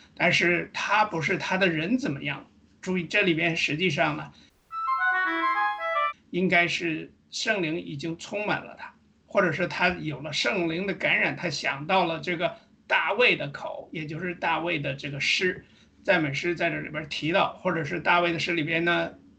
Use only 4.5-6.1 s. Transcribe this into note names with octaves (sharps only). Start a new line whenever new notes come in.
E6
C6
F#5
F#4
E4
C6
G#5
E5
D5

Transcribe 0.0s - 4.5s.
但是他不是他的人怎么样？注意这里边实际上呢，